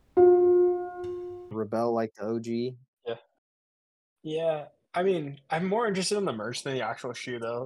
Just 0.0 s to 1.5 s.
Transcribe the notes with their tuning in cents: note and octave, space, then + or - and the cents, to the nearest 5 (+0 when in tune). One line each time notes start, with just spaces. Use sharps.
F4 +35